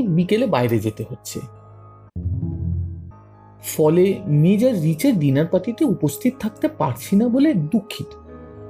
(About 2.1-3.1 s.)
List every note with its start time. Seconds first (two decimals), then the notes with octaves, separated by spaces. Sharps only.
2.16 F2
2.25 G#2
2.34 C3
2.42 E3
2.51 F2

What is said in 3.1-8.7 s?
ফলে মেজর রিচের ডিনার পার্টিতে উপস্থিত থাকতে পারছি না বলে দুঃখিত।